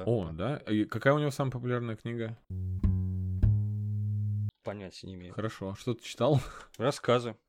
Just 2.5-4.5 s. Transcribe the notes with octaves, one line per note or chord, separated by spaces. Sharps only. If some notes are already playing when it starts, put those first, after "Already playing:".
Already playing: F#2
F#2
G#2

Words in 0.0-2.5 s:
О, да? И какая у него самая популярная книга?